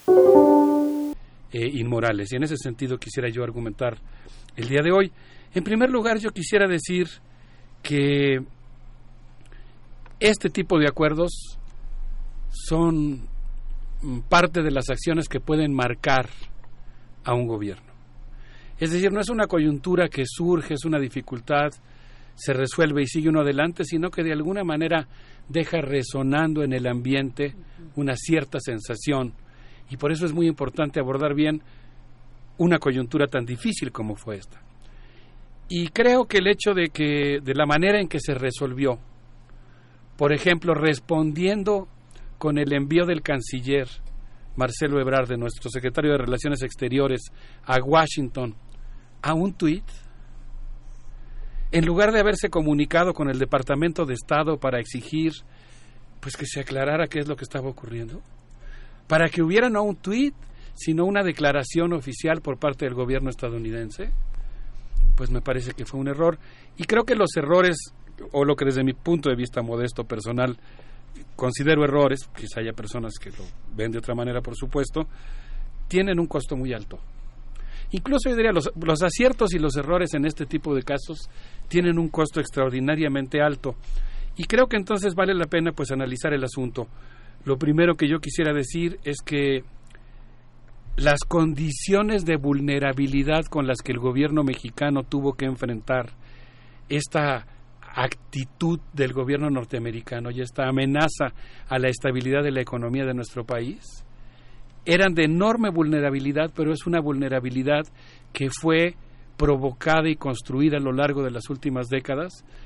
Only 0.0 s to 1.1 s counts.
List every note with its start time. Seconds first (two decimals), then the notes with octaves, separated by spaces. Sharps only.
0.08 F#4
0.17 C5
0.26 G4
0.35 D4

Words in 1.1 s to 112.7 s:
e inmorales. Y en ese sentido quisiera yo argumentar el día de hoy. En primer lugar, yo quisiera decir que este tipo de acuerdos son parte de las acciones que pueden marcar a un gobierno. Es decir, no es una coyuntura que surge, es una dificultad se resuelve y sigue uno adelante, sino que de alguna manera deja resonando en el ambiente una cierta sensación. Y por eso es muy importante abordar bien una coyuntura tan difícil como fue esta. Y creo que el hecho de que, de la manera en que se resolvió, por ejemplo, respondiendo con el envío del canciller Marcelo Ebrard, de nuestro secretario de Relaciones Exteriores, a Washington, a un tuit, en lugar de haberse comunicado con el Departamento de Estado para exigir pues que se aclarara qué es lo que estaba ocurriendo, para que hubiera no un tuit, sino una declaración oficial por parte del gobierno estadounidense, pues me parece que fue un error. Y creo que los errores, o lo que desde mi punto de vista modesto personal considero errores, quizá haya personas que lo ven de otra manera, por supuesto, tienen un costo muy alto. Incluso yo diría, los, los aciertos y los errores en este tipo de casos tienen un costo extraordinariamente alto. Y creo que entonces vale la pena pues analizar el asunto. Lo primero que yo quisiera decir es que las condiciones de vulnerabilidad con las que el gobierno mexicano tuvo que enfrentar esta actitud del gobierno norteamericano y esta amenaza a la estabilidad de la economía de nuestro país eran de enorme vulnerabilidad, pero es una vulnerabilidad que fue provocada y construida a lo largo de las últimas décadas